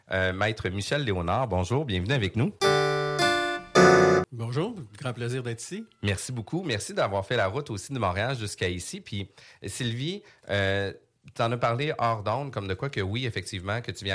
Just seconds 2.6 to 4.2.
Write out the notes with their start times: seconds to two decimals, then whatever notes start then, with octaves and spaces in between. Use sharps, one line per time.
2.62 D3 G4
3.19 D4 F4
3.75 F#2 D3 F3 F#3 B3